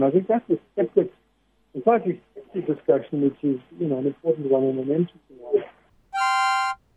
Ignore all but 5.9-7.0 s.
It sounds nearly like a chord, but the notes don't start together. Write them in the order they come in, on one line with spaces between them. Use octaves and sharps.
G5 F6 C6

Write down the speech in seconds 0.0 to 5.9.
I think that's a separate, slightly separate discussion, which is, you know, an important one and an interesting one.